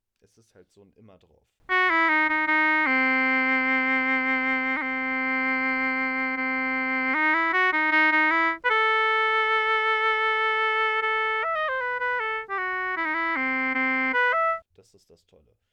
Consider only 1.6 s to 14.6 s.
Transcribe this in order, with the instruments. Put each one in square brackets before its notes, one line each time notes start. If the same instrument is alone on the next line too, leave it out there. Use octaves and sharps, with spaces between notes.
[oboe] F#4
E4
D#4
D#4
D#4
C4
D#4
C4
C4
D#4
E4
F#4
D#4
D#4
D#4
E4
B4
A4
A4
E5
D#5
C5
B4
B4
A4
G4
F#4
E4
D#4
E4
C4
C4
B4
E5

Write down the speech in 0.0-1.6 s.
es ist halt so ein immer drauf.